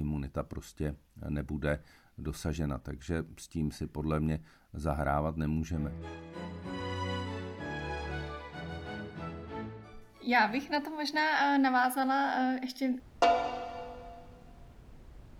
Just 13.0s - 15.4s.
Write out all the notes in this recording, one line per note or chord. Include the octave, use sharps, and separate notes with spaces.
B3 D4 F5